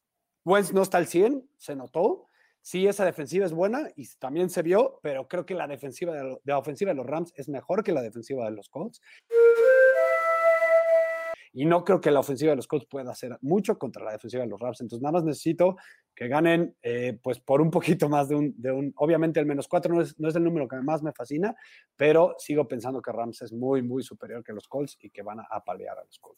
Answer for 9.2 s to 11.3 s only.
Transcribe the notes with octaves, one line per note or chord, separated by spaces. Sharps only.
A#4
A#4
C5
E5
E5